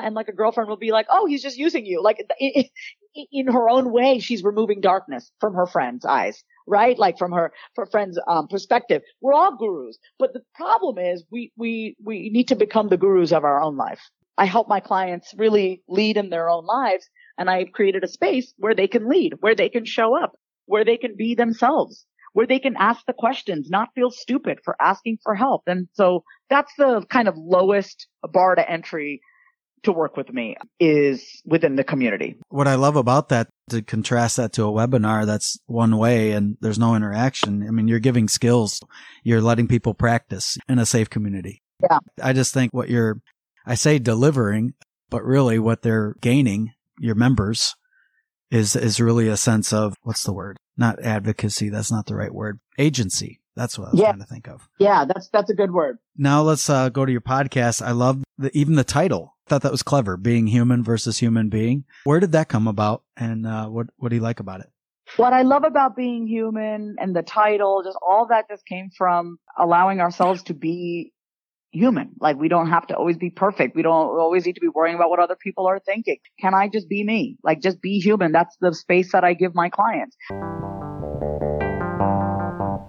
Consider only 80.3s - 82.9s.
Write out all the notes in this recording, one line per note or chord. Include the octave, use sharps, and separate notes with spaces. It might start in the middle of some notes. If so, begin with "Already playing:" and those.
Already playing: G2 G4
E3
G2
D3
D2
D2
D2
G2 G4
F3
G2
F3
F3
G2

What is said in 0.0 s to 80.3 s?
And like a girlfriend will be like, oh, he's just using you. Like in, in her own way, she's removing darkness from her friend's eyes right? Like from her, her friend's um, perspective. We're all gurus. But the problem is we, we, we need to become the gurus of our own life. I help my clients really lead in their own lives. And I've created a space where they can lead, where they can show up, where they can be themselves, where they can ask the questions, not feel stupid for asking for help. And so that's the kind of lowest bar to entry to work with me is within the community. What I love about that, to contrast that to a webinar, that's one way and there's no interaction. I mean, you're giving skills. You're letting people practice in a safe community. Yeah. I just think what you're, I say delivering, but really what they're gaining, your members, is, is really a sense of, what's the word? Not advocacy. That's not the right word. Agency. That's what I was Yeah. trying to think of. Yeah, that's that's a good word. Now let's uh, go to your podcast. I love the, even the title. I Thought that was clever. Being human versus human being. Where did that come about, and uh, what what do you like about it? What I love about being human and the title, just all that just came from allowing ourselves to be human. Like we don't have to always be perfect. We don't always need to be worrying about what other people are thinking. Can I just be me? Like just be human. That's the space that I give my clients.